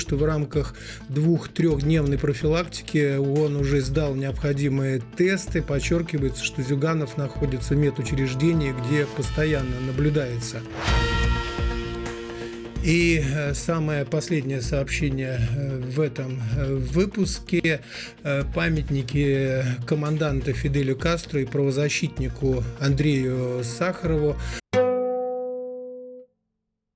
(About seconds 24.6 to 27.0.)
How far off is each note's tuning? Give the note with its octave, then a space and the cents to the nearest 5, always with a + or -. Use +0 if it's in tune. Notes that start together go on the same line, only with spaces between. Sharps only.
B3 +30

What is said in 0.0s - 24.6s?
что в рамках двух-трехдневной профилактики он уже сдал необходимые тесты. Подчеркивается, что Зюганов находится в медучреждении, где постоянно наблюдается. И э, самое последнее сообщение э, в этом э, выпуске. Памятники команданта Фиделю Кастро и правозащитнику Андрею Сахарову